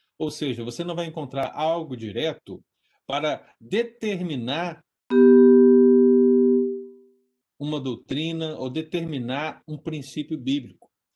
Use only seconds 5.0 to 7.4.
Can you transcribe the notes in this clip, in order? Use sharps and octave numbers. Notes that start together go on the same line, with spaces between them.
B3 G4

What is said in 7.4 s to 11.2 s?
uma doutrina ou determinar um princípio bíblico.